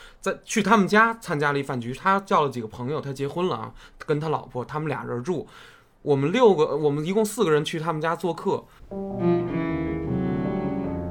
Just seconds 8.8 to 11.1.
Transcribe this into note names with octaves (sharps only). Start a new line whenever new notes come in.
G3
B2
F3
D#4
C#3 E3
D#2
G#3
C3 F#3
D2
G3
C#3
F2